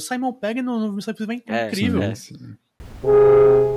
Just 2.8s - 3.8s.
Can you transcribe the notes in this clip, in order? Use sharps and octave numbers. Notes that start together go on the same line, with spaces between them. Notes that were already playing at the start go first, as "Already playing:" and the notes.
C3 G#4